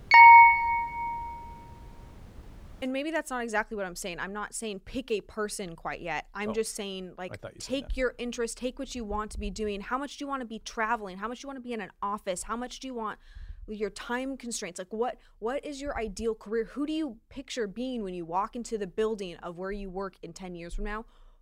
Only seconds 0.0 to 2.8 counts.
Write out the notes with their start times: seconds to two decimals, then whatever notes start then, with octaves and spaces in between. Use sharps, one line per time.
0.11 A#5 C#7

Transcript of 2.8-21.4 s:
And maybe that's not exactly what I'm saying. I'm not saying pick a person quite yet. I'm just saying like Oh, you take your interest, take what you want to be doing. How much do you want to be traveling? How much do you want to be in an office? How much do you want your time constraints? Like what what is your ideal career? Who do you picture being when you walk into the building of where you work in 10 years from now?